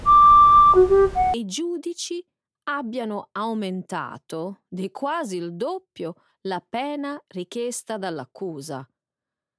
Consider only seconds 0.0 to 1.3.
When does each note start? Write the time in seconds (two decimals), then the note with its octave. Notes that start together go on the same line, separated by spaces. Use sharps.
0.05 D6
0.74 F#4
0.88 G4
1.14 F#5